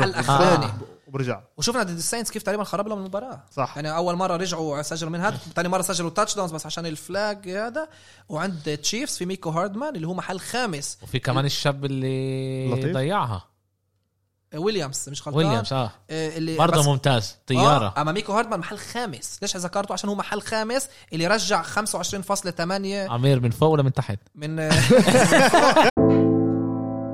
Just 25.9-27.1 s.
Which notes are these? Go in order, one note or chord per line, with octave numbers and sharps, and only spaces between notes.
A2 E3 A3 C4 E4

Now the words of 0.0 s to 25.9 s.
محل أخراني. آه. وبرجع. وشفنا ضد الساينس كيف تقريبا خرب لهم المباراة. صح. يعني أول مرة رجعوا سجلوا من هذا ثاني مرة سجلوا touchdowns بس عشان ال flag هذا. وعند تشيفز في ميكو هاردمان اللي هو محل خامس. وفي كمان الشاب اللي لطيف. ضيعها. ويليامز مش غلطان. ويليامز آه. آه، اللي برضه بس- ممتاز طيارة. آه أما ميكو هاردمان محل خامس ليش ذكرته؟ عشان هو محل خامس اللي رجع 25.8 أمير من فوق ولا من تحت؟ من